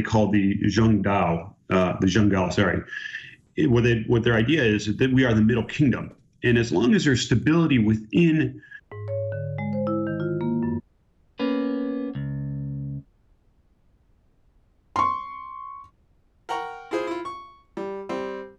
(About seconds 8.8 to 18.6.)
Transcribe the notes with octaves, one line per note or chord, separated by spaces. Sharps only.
G#2
C#5
D3
G#3
C5
E4
D#3
F4
A#3
F#2
A#3 B3 C#4 B4
C#2
C6 C#6
A#4 F#5 G5 A#5 C#6
E4 F4 G#4 C5
E4 F4
C#6
G3
G3 C4